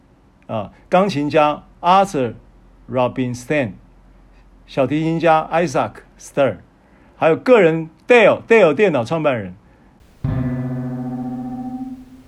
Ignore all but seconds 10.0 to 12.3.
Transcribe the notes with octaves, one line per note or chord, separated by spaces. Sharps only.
C3 B3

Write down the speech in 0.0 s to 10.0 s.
啊，钢琴家 Arthur Rubinstein，小提琴家 Isaac Stern，还有个人 Dell Dell 电脑创办人，